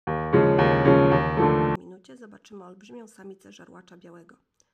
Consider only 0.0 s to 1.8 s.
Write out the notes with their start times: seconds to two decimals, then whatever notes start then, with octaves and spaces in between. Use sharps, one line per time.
0.07 D#2
0.33 C#3 F3 G#3 C#4
0.59 D#2
0.85 C#3 F3 G#3 C#4
1.11 D#2
1.37 D3 F3 A3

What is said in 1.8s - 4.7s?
minucie zobaczymy olbrzymią samicę żarłacza białego.